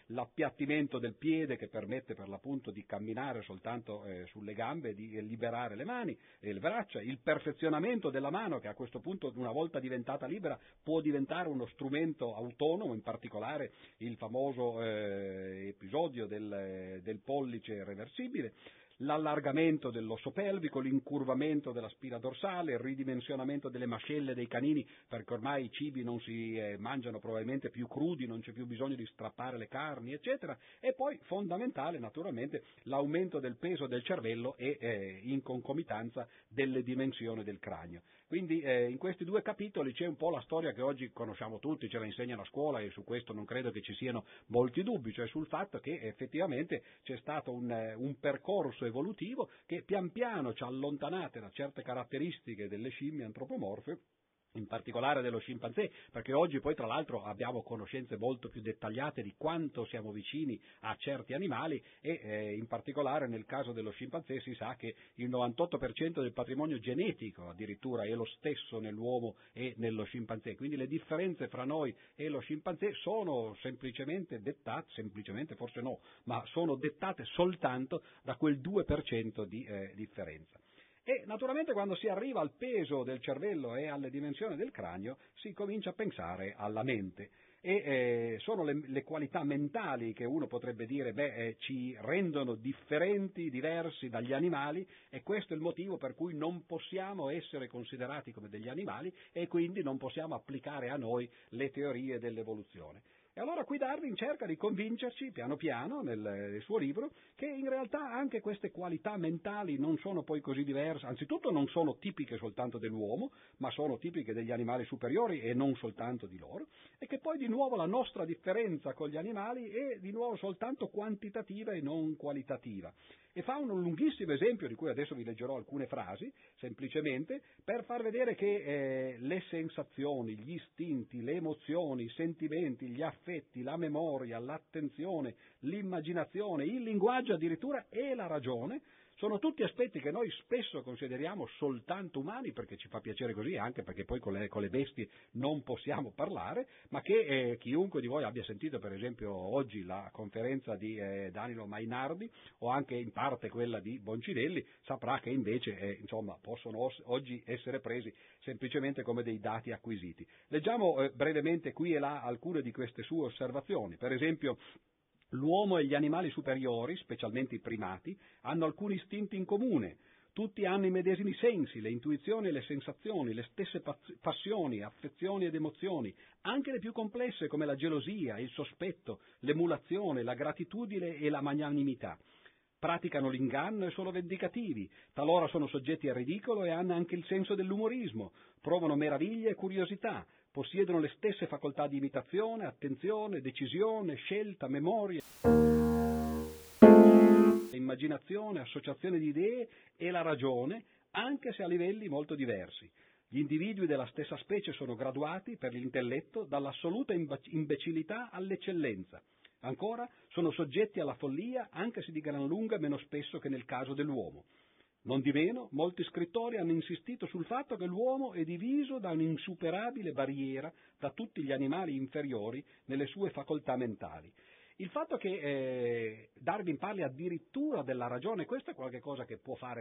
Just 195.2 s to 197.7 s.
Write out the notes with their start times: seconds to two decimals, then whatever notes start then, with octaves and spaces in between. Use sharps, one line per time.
195.44 D#2 A#3
196.82 G#3 A3 C4 F4 G#4 A4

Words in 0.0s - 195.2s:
l'appiattimento del piede che permette per l'appunto di camminare soltanto eh, sulle gambe e di liberare le mani e le braccia, il perfezionamento della mano che a questo punto una volta diventata libera può diventare uno strumento autonomo, in particolare il famoso eh, episodio del, del pollice reversibile l'allargamento dell'osso pelvico, l'incurvamento della spina dorsale, il ridimensionamento delle mascelle dei canini, perché ormai i cibi non si eh, mangiano probabilmente più crudi, non c'è più bisogno di strappare le carni, eccetera, e poi fondamentale naturalmente l'aumento del peso del cervello e eh, in concomitanza delle dimensioni del cranio. Quindi eh, in questi due capitoli c'è un po' la storia che oggi conosciamo tutti, ce la insegnano a scuola e su questo non credo che ci siano molti dubbi, cioè sul fatto che effettivamente c'è stato un, eh, un percorso processo evolutivo che pian piano ci ha allontanate da certe caratteristiche delle scimmie antropomorfe in particolare dello scimpanzé, perché oggi poi tra l'altro abbiamo conoscenze molto più dettagliate di quanto siamo vicini a certi animali e eh, in particolare nel caso dello scimpanzé si sa che il 98% del patrimonio genetico addirittura è lo stesso nell'uomo e nello scimpanzé, quindi le differenze fra noi e lo scimpanzé sono semplicemente dettate, semplicemente forse no, ma sono dettate soltanto da quel 2% di eh, differenza. E naturalmente quando si arriva al peso del cervello e alle dimensioni del cranio si comincia a pensare alla mente e eh, sono le, le, qualità mentali che uno potrebbe dire beh, eh, ci rendono differenti, diversi dagli animali e questo è il motivo per cui non possiamo essere considerati come degli animali e quindi non possiamo applicare a noi le teorie dell'evoluzione. E allora qui Darwin cerca di convincerci, piano piano, nel, nel, suo libro, che in realtà anche queste qualità mentali non sono poi così diverse, anzitutto non sono tipiche soltanto dell'uomo, ma sono tipiche degli animali superiori e non soltanto di loro, e che poi di nuovo la nostra differenza con gli animali è di nuovo soltanto quantitativa e non qualitativa e fa un lunghissimo esempio di cui adesso vi leggerò alcune frasi, semplicemente per far vedere che eh, le sensazioni, gli istinti, le emozioni, i sentimenti, gli affetti, la memoria, l'attenzione, l'immaginazione, il linguaggio addirittura e la ragione sono tutti aspetti che noi spesso consideriamo soltanto umani perché ci fa piacere così, anche perché poi con le, con le bestie non possiamo parlare, ma che eh, chiunque di voi abbia sentito per esempio oggi la conferenza di eh, Danilo Mainardi o anche in parte quella di Boncinelli saprà che invece eh, insomma, possono os- oggi essere presi semplicemente come dei dati acquisiti. Leggiamo eh, brevemente qui e là alcune di queste sue osservazioni. Per esempio L'uomo e gli animali superiori, specialmente i primati, hanno alcuni istinti in comune. Tutti hanno i medesimi sensi, le intuizioni e le sensazioni, le stesse passioni, affezioni ed emozioni, anche le più complesse come la gelosia, il sospetto, l'emulazione, la gratitudine e la magnanimità praticano l'inganno e sono vendicativi, talora sono soggetti al ridicolo e hanno anche il senso dell'umorismo, provano meraviglia e curiosità, possiedono le stesse facoltà di imitazione, attenzione, decisione, scelta, memoria,